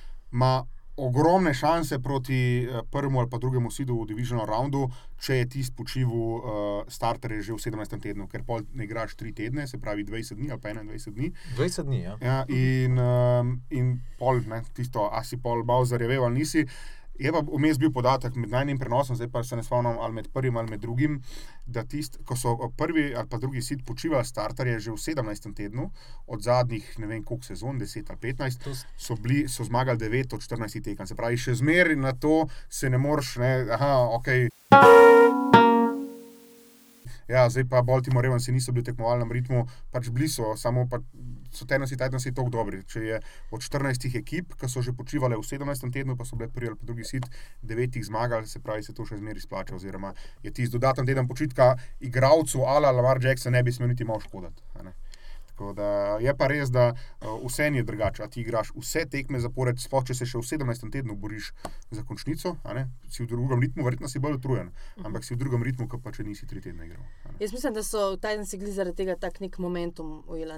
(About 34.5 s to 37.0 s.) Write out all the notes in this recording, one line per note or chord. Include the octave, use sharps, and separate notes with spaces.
C#4
B3 A#4
A#3